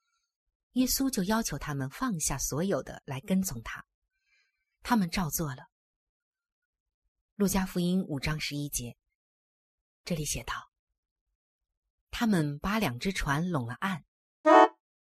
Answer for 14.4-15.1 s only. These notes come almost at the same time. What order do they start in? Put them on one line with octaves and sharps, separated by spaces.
D#4 E4 F#4 A4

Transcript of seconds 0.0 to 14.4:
耶稣就要求他们放下所有的来跟从他，他们照做了。路加福音五章十一节，这里写道：“他们把两只船拢了岸，